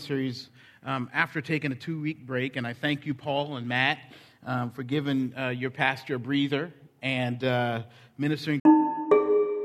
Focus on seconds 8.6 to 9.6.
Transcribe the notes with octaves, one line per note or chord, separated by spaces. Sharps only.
D#4
G#4